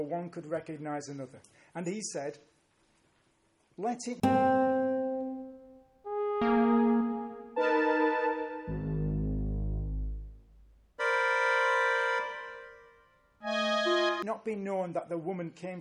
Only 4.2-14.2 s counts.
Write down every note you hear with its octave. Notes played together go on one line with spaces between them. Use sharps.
C4
G#4
A#3
D#4 A#4 B4 A5
G#1
A#4 C5 D5 B5
A3 D#5 G#5
F4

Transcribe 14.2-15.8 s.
not be known that the woman came